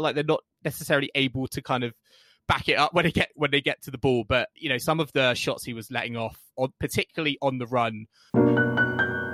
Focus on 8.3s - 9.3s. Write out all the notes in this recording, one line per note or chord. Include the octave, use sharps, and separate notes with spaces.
B2 A#3 D4
F#6
F#6
G6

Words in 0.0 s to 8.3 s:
like they're not necessarily able to kind of, back it up when they get when they get to the ball. But you know, some of the shots he was letting off, particularly on the run,